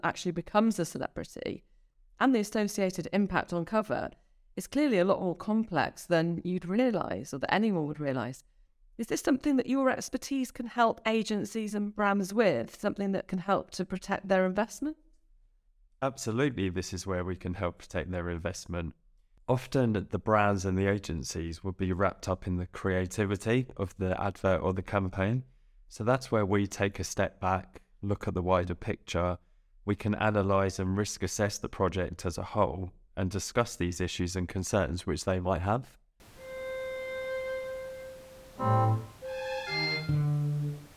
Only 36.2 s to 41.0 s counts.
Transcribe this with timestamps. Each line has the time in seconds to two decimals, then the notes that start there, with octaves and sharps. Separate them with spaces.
36.41 C5
38.59 A2 G3 C4
39.22 C5 G#5 A5
39.67 D#3 G4 F5
40.09 D3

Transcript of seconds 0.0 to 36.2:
actually becomes a celebrity and the associated impact on cover is clearly a lot more complex than you'd realise or that anyone would realise. Is this something that your expertise can help agencies and brands with? Something that can help to protect their investment? Absolutely, this is where we can help protect their investment. Often the brands and the agencies will be wrapped up in the creativity of the advert or the campaign. So that's where we take a step back, look at the wider picture. We can analyse and risk assess the project as a whole and discuss these issues and concerns which they might have.